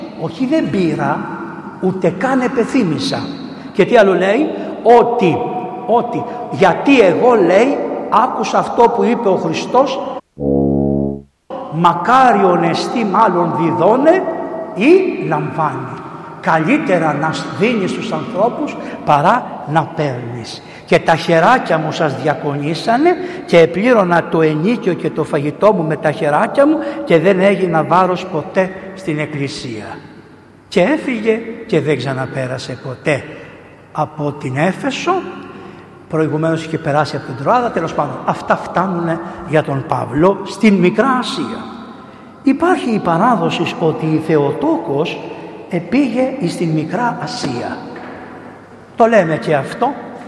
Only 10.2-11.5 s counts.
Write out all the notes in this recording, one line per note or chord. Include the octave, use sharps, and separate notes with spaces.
C#2